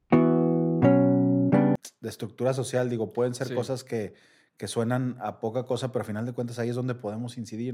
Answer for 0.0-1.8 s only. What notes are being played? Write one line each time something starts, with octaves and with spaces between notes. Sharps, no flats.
E3 B3 F#4
B2 F#3 C#4
C#3 G3 B3 D4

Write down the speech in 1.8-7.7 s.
de estructura social, digo, pueden ser Sí. cosas que, que suenan a poca cosa, pero a final de cuentas ahí es donde podemos incidir,